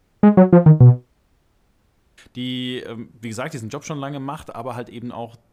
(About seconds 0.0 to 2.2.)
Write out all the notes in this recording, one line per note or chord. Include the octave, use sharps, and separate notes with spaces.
G#3
F#3
F3
D#3
B2